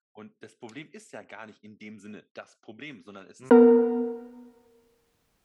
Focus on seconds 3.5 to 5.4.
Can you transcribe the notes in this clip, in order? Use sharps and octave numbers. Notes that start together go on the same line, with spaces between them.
B3 A#4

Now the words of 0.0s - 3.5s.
Und das Problem ist ja gar nicht in dem Sinne das Problem, sondern es ist